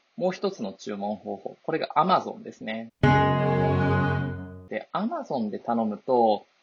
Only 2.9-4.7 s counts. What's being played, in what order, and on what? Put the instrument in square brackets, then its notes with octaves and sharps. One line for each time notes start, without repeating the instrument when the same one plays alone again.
[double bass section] F#2 [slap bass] C#3 B3 [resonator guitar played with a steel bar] G#3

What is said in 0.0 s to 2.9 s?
もう一つの注文方法。これが Amazon ですね。